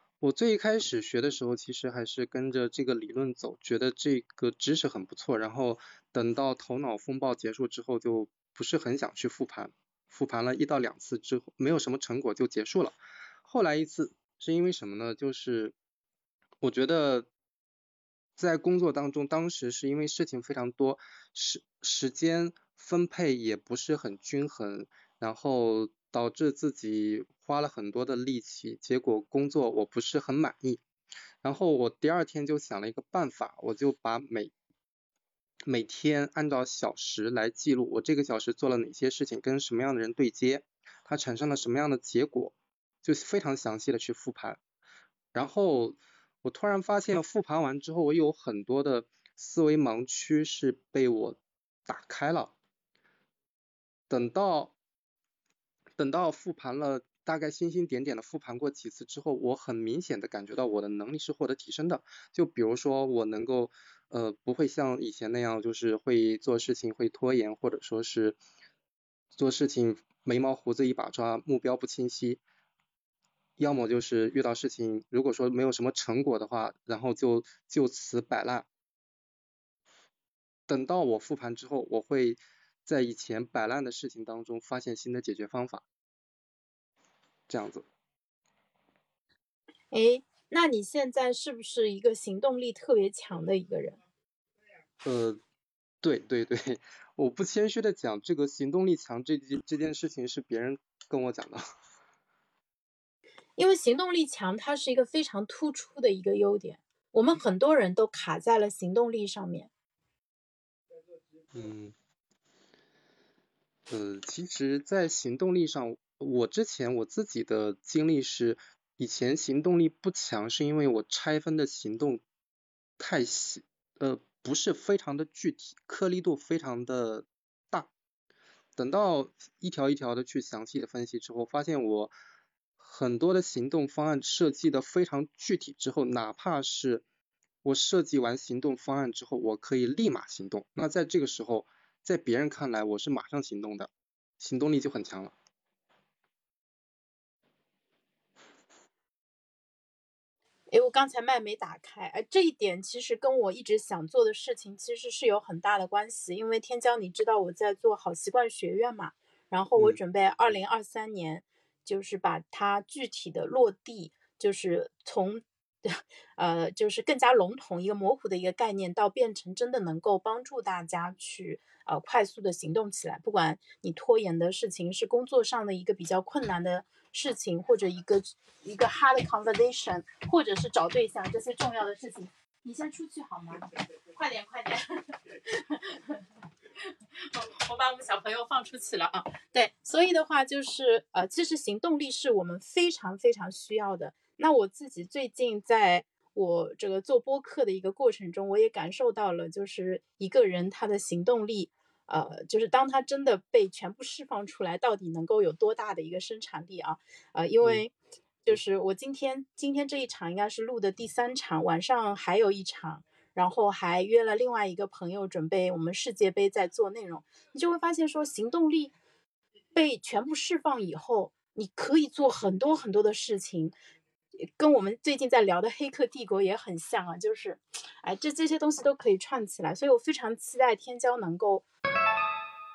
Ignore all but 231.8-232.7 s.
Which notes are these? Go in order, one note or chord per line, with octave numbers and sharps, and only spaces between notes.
C#5
E5
A5
D#6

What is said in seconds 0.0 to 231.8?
我最一开始学的时候，其实还是跟着这个理论走，觉得这个知识很不错。然后等到头脑风暴结束之后，就不是很想去复盘。复盘了一到两次之后，没有什么成果就结束了。后来一次是因为什么呢？就是我觉得在工作当中，当时是因为事情非常多，时时间分配也不是很均衡，然后导致自己花了很多的力气，结果工作我不是很满意。然后我第二天就想了一个办法，我就把每每天按照小时来记录，我这个小时做了哪些事情，跟什么样的人对接，它产生了什么样的结果，就非常详细的去复盘。然后我突然发现，复盘完之后，我有很多的思维盲区是被我打开了。等到等到复盘了，大概星星点点的复盘过几次之后，我很明显的感觉到我的能力是获得提升的。就比如说，我能够。呃，不会像以前那样，就是会做事情会拖延，或者说是做事情眉毛胡子一把抓，目标不清晰。要么就是遇到事情，如果说没有什么成果的话，然后就就此摆烂。等到我复盘之后，我会在以前摆烂的事情当中发现新的解决方法，这样子。哎。那你现在是不是一个行动力特别强的一个人？呃，对对对，我不谦虚的讲，这个行动力强这件这件事情是别人跟我讲的。因为行动力强，它是一个非常突出的一个优点，我们很多人都卡在了行动力上面。嗯，呃，其实，在行动力上，我之前我自己的经历是。以前行动力不强，是因为我拆分的行动太细，呃，不是非常的具体，颗粒度非常的大。等到一条一条的去详细的分析之后，发现我很多的行动方案设计的非常具体之后，哪怕是我设计完行动方案之后，我可以立马行动。那在这个时候，在别人看来我是马上行动的，行动力就很强了。哎，我刚才麦没打开，哎，这一点其实跟我一直想做的事情其实是有很大的关系。因为天骄，你知道我在做好习惯学院嘛，然后我准备二零二三年就是把它具体的落地，就是从对呃，就是更加笼统一个模糊的一个概念，到变成真的能够帮助大家去呃快速的行动起来。不管你拖延的事情是工作上的一个比较困难的事情，或者一个 一个 hard conversation，或者是找对象这些重要的事情，你先出去好吗？快点，快点。我把我们小朋友放出去了啊。对，所以的话就是呃，其实行动力是我们非常非常需要的。那我自己最近在我这个做播客的一个过程中，我也感受到了，就是一个人他的行动力，呃，就是当他真的被全部释放出来，到底能够有多大的一个生产力啊？呃，因为就是我今天今天这一场应该是录的第三场，晚上还有一场，然后还约了另外一个朋友准备我们世界杯在做内容，你就会发现说行动力被全部释放以后，你可以做很多很多的事情。跟我们最近在聊的《黑客帝国》也很像啊，就是，哎，这这些东西都可以串起来，所以我非常期待天骄能够